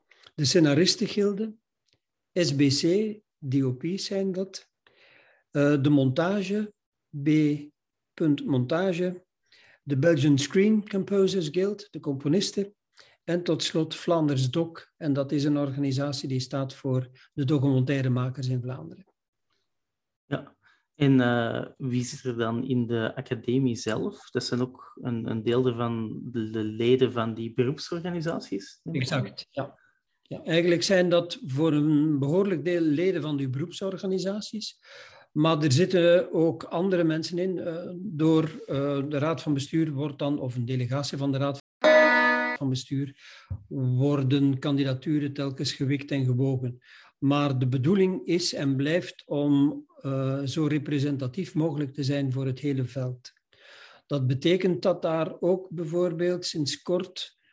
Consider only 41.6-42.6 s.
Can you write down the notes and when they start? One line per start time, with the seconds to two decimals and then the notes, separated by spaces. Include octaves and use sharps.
41.84 B3 D#4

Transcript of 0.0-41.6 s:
de Scenaristengilde, SBC, DOP's zijn dat, uh, de montage, B. Montage, de Belgian Screen Composers Guild, de componisten, en tot slot Vlaanders Doc, en dat is een organisatie die staat voor de documentairemakers in Vlaanderen. Ja, en uh, wie zit er dan in de academie zelf? Dat zijn ook een, een deel van de, de, leden van die beroepsorganisaties? Exact, ja. ja. Eigenlijk zijn dat voor een behoorlijk deel leden van die beroepsorganisaties. Maar er zitten ook andere mensen in. Uh, door uh, de Raad van Bestuur wordt dan, of een delegatie van de Raad